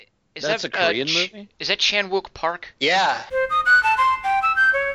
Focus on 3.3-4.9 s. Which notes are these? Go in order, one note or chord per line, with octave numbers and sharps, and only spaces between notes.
C5
D#6
F#6
A5
C6
G5
E6
G6
C#5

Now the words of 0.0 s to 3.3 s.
Is That's that, a Korean uh, movie? Is that Chan Wook Park? Yeah.